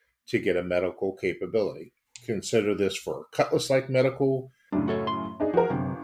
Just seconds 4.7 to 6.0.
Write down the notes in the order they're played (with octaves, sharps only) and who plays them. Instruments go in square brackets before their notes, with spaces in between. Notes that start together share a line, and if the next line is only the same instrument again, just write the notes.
[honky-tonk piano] F#2 A2 C#3 [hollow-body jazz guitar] D4
[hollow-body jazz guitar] F#4 A4 C#5
C6
[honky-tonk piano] D4 D#4 G#4
[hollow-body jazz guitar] F3 [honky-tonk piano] F#4 G#4 A#4
[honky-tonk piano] G1 [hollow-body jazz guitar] F#2 C3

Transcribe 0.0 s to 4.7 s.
to get a medical capability? Consider this for Cutlass-like medical